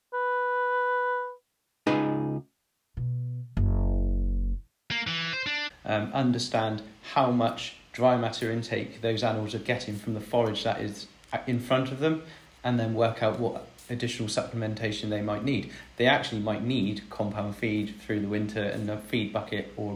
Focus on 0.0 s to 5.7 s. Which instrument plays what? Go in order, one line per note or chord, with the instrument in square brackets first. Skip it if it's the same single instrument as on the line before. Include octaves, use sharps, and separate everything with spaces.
[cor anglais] B4
[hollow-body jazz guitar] C#2 D#4 G#4 B4
[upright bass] B2
F#1
[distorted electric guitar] A#3
E3
C5
D4